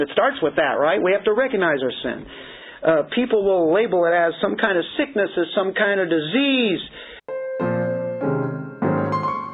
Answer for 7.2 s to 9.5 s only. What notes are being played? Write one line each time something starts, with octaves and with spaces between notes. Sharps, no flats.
C5
A#2 F3 C4 C5
C3 D#3 G#3 C#4
G#2 D#3 F#3 A#3 C#4 C5
C#5
C6
C6
C#6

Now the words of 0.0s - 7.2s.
It starts with that, right? We have to recognize our sin. Uh, people will label it as some kind of sickness, as some kind of disease